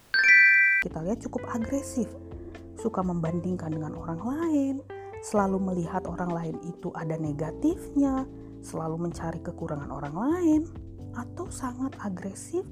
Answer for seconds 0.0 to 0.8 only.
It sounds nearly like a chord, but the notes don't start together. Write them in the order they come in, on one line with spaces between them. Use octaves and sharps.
G6 A6 D7 B6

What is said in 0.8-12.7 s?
kita lihat cukup agresif, suka membandingkan dengan orang lain, selalu melihat orang lain itu ada negatifnya, selalu mencari kekurangan orang lain, atau sangat agresif